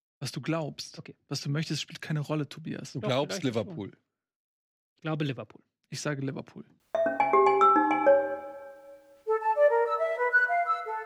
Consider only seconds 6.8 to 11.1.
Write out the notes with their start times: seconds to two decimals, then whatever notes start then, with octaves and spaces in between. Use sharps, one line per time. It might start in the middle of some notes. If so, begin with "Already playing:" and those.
6.95 E5
7.06 C#4
7.20 G#5
7.33 G4
7.46 G#5
7.61 E6
7.76 D#4
7.91 G#5
8.06 C#5
9.27 A4
9.41 A5
9.56 D5
9.69 A#4
9.86 E6
9.99 E5
10.18 B4
10.32 F#6
10.49 F5
10.66 E6
10.86 A4